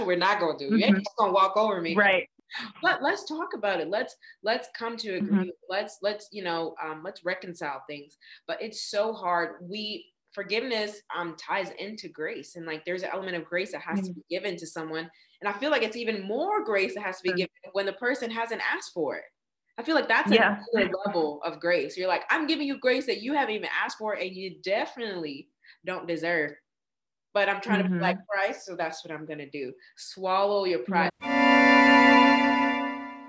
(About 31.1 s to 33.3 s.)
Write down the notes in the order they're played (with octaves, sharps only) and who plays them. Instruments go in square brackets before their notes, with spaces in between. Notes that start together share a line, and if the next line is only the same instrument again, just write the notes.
[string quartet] B3 C#4 B4 D5 F5 A5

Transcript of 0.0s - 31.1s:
what we're not gonna do. Mm-hmm. You ain't mm-hmm. just gonna walk over me. Right. But let's talk about it. Let's let's come to agree. Mm-hmm. Let's let's you know um, let's reconcile things. But it's so hard. We forgiveness um ties into grace and like there's an element of grace that has mm-hmm. to be given to someone and i feel like it's even more grace that has to be given when the person hasn't asked for it i feel like that's yeah. another level of grace you're like i'm giving you grace that you haven't even asked for and you definitely don't deserve but i'm trying mm-hmm. to be like christ so that's what i'm going to do swallow your pride